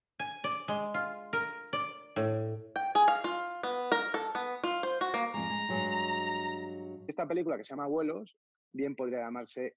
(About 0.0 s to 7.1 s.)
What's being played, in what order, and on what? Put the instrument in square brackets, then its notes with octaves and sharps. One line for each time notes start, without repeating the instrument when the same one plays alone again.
[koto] G#5
D5
G#3
F4
A#4
D5
A2
[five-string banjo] G5
G#4
F5
F4
B3
A#4
A4
B3
F4
C5
F#4
A#3
[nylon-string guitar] F2 G#3 [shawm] A#5
[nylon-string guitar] G#3
G2 F#3 G#3